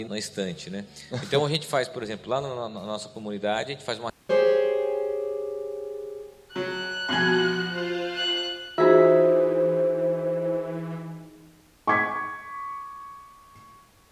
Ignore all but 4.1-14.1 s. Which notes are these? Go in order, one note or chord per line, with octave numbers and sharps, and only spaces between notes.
G4 G#4 C5 C#5
F#3 F#6
G2 B2 F3 F#4 G#5
F4 C5 F5
F#6
E3 D#4 F4 F#4 G#4 C5 E5
C#6 D6 G#6 B6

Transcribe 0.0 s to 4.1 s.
na estante, né? Então a gente faz, por exemplo, lá na, na nossa comunidade, a gente faz uma